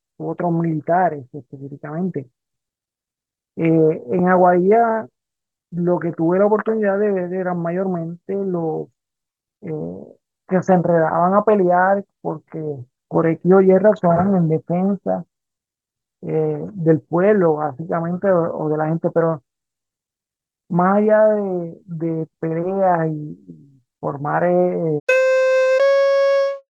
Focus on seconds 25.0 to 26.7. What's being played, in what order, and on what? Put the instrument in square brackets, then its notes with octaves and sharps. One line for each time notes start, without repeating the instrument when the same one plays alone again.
[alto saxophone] C5
C#5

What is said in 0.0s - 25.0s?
otros militares específicamente. Eh, en Aguadilla lo que tuve la oportunidad de ver eran mayormente los eh, que se enredaban a pelear porque por X o Y en defensa eh, del pueblo, básicamente, o, o de la gente, pero más allá de, peleas y, y formar